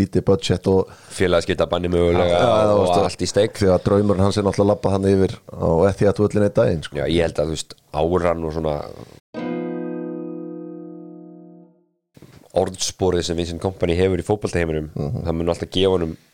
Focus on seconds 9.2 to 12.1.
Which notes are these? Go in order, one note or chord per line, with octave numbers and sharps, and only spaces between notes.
F3 B3 D#4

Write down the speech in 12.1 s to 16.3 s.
orðsporið sem Vincent Kompany hefur í fótballtaheiminum, það mun alltaf gefa